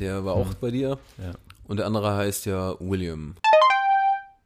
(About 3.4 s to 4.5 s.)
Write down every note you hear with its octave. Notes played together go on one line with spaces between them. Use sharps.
A5
D#5
C6
G5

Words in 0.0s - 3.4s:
Der war auch bei dir. Ja. Und der andere heißt ja William.